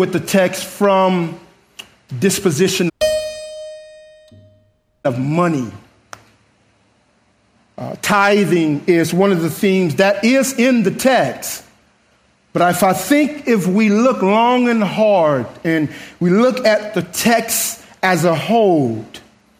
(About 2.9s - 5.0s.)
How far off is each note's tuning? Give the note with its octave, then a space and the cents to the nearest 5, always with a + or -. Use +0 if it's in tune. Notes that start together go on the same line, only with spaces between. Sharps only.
D#5 -10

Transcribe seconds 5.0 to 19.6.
of money. Uh, tithing is one of the themes that is in the text. But if I think if we look long and hard and we look at the text as a whole,